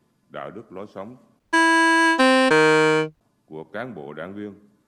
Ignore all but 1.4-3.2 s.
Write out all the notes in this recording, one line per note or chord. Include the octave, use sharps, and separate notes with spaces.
E4
C4
D#3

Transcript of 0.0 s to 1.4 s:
đạo đức lối sống